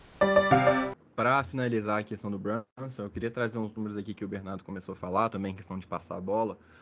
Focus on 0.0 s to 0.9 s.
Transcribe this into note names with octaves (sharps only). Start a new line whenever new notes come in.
G3 D5
D5
C3 F5
D5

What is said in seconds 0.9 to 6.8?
para finalizar a questão do Brunson, eu queria trazer uns números aqui que o Bernardo começou a falar, também questão de passar a bola.